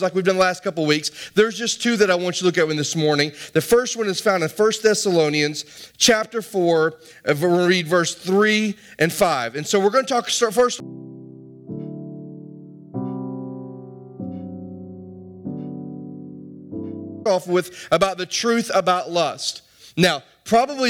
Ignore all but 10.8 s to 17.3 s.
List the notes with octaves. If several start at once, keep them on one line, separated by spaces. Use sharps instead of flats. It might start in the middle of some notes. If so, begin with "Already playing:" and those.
Already playing: C3 E3 G3
D3 F#3 A3 E4
C3 G3 C4 F#4
G2 F#3 C4 F#4
D3 F#3 B3 D4
G2 E3 A3 C4 E4